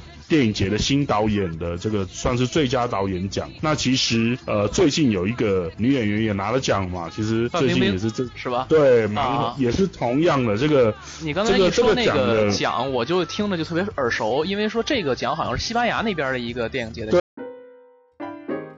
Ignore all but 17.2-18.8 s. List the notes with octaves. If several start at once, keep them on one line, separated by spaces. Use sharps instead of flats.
C4 A#4 B4
D4 E4 F5 G5 B5
D#3 C4 D#4 G4 G#4 C#5